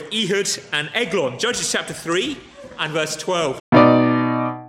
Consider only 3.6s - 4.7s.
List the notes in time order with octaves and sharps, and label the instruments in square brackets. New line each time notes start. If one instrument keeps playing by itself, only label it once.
[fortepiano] B2 D#4 D5